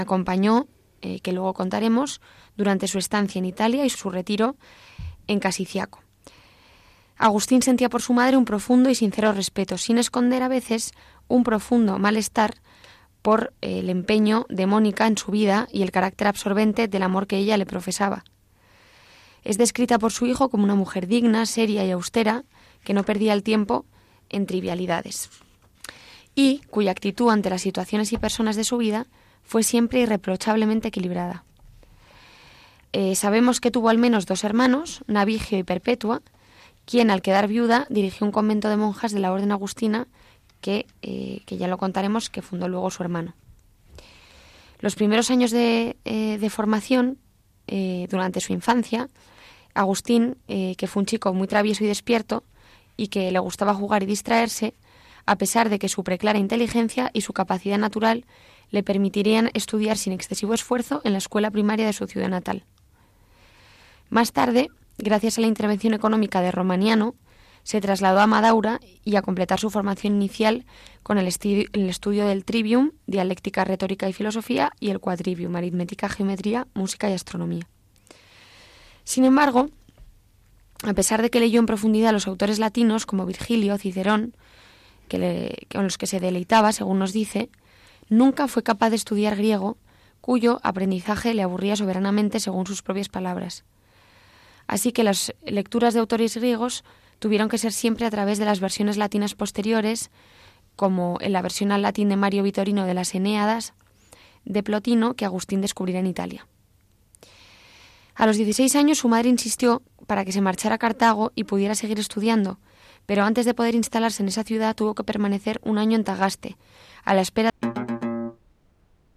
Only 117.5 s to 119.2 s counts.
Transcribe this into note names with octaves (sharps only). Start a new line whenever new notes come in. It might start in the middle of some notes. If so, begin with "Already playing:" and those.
A#2
G#2 B2
A#2
A#2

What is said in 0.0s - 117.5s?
acompañó, eh, que luego contaremos, durante su estancia en Italia y su retiro en Casiciaco. Agustín sentía por su madre un profundo y sincero respeto, sin esconder a veces un profundo malestar por el empeño de Mónica en su vida y el carácter absorbente del amor que ella le profesaba. Es descrita por su hijo como una mujer digna, seria y austera, que no perdía el tiempo en trivialidades, y cuya actitud ante las situaciones y personas de su vida fue siempre irreprochablemente equilibrada. Eh, sabemos que tuvo al menos dos hermanos, Navigio y Perpetua, quien al quedar viuda dirigió un convento de monjas de la Orden Agustina que, eh, que ya lo contaremos, que fundó luego su hermano. Los primeros años de, eh, formación, eh, durante su infancia, Agustín, que fue un chico muy travieso y despierto y que le gustaba jugar y distraerse, a pesar de que su preclara inteligencia y su capacidad natural le permitirían estudiar sin excesivo esfuerzo en la escuela primaria de su ciudad natal. Más tarde, gracias a la intervención económica de Romaniano, se trasladó a Madaura y a completar su formación inicial con el, estudio del trivium, dialéctica, retórica y filosofía, y el quadrivium, aritmética, geometría, música y astronomía. Sin embargo, a pesar de que leyó en profundidad a los autores latinos como Virgilio, Cicerón, con los que se deleitaba, según nos dice, nunca fue capaz de estudiar griego, cuyo aprendizaje le aburría soberanamente según sus propias palabras. Así que las lecturas de autores griegos tuvieron que ser siempre a través de las versiones latinas posteriores, como en la versión al latín de Mario Vitorino de las Eneadas de Plotino que Agustín descubrirá en Italia. A los 16 años su madre insistió para que se marchara a Cartago y pudiera seguir estudiando, pero antes de poder instalarse en esa ciudad tuvo que permanecer un año en Tagaste, a la espera